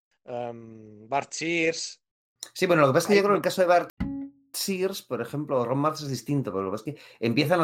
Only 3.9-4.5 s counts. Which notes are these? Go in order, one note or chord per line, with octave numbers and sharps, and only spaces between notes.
C#4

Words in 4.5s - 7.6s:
Sears, por ejemplo, Ron Marx es distinto, pero lo que pasa es que empiezan a